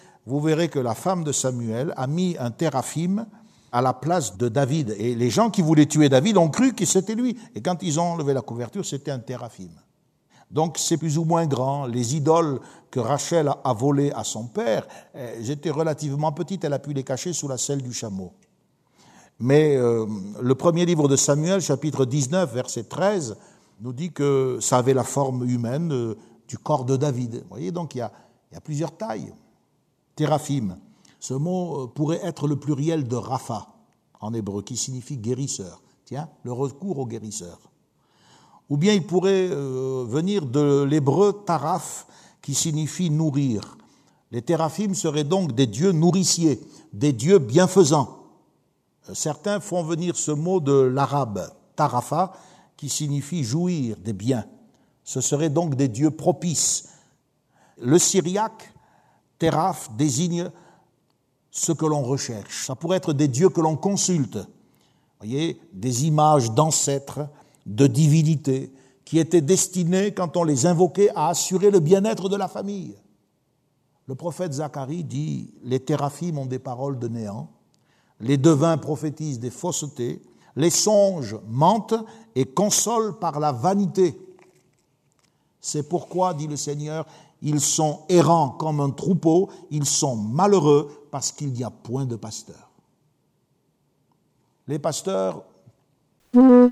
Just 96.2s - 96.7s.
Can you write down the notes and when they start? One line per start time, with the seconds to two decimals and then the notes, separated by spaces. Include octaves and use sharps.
96.34 B3
96.41 C4
96.49 B3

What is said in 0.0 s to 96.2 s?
vous verrez que la femme de Samuel a mis un téraphim à la place de David. Et les gens qui voulaient tuer David ont cru que c'était lui. Et quand ils ont enlevé la couverture, c'était un téraphim. Donc c'est plus ou moins grand. Les idoles que Rachel a volées à son père, elles étaient relativement petites, elle a pu les cacher sous la selle du chameau. Mais euh, le premier livre de Samuel, chapitre 19, verset 13, nous dit que ça avait la forme humaine euh, du corps de David. Vous voyez, donc il y a, plusieurs tailles. Téraphim, ce mot euh, pourrait être le pluriel de Rapha en hébreu, qui signifie guérisseur. Tiens, le recours au guérisseur. Ou bien il pourrait venir de l'hébreu taraf, qui signifie nourrir. Les téraphim seraient donc des dieux nourriciers, des dieux bienfaisants. Certains font venir ce mot de l'arabe, tarafa, qui signifie jouir des biens. Ce seraient donc des dieux propices. Le syriaque, teraf, désigne ce que l'on recherche. Ça pourrait être des dieux que l'on consulte. Voyez, des images d'ancêtres, de divinités, qui étaient destinées, quand on les invoquait, à assurer le bien-être de la famille. Le prophète Zacharie dit Les théraphim ont des paroles de néant, les devins prophétisent des faussetés, les songes mentent et consolent par la vanité. C'est pourquoi, dit le Seigneur, ils sont errants comme un troupeau, ils sont malheureux parce qu'il n'y a point de pasteur. Les pasteurs